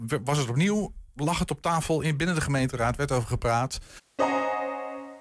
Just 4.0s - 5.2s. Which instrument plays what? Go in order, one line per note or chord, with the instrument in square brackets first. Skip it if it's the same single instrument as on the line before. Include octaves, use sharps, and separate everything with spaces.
[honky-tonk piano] C#4 C5 D#5 F#5 G#5 A#5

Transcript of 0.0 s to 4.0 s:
was het opnieuw lag het op tafel in binnen de gemeenteraad, werd over gepraat.